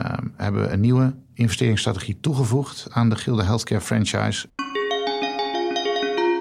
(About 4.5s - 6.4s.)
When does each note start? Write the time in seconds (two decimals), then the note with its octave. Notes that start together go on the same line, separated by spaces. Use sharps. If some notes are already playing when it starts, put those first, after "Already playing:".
4.59 C#4 C#6
4.75 G#4
4.90 G#4 F5
5.07 C#4 G#5
5.22 C#4 F5
5.39 G#4 G#5
5.54 F4 F5
5.71 C#4
5.76 F5
5.85 G#4
5.96 F5
6.03 C#4
6.17 F4 A#5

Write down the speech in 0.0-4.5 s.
hebben we een nieuwe investeringsstrategie toegevoegd aan de Gilde Healthcare franchise.